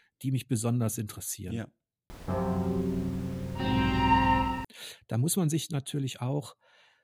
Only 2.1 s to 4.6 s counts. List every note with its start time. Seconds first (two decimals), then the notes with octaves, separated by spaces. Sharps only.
2.28 F#2 C3 F3
3.60 B1 G#2 F#3 C4 A#5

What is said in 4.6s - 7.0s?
Da muss man sich natürlich auch